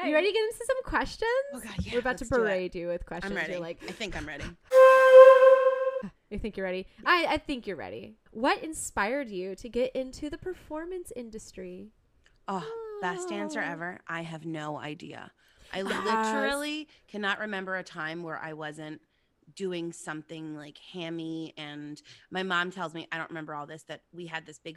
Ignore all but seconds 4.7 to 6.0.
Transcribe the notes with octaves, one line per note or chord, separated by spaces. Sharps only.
C5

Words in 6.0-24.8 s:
you think you're ready? I, I think you're ready. What inspired you to get into the performance industry? Oh, best answer ever. I have no idea. I Yes. literally cannot remember a time where I wasn't doing something like hammy. And my mom tells me, I don't remember all this, that we had this big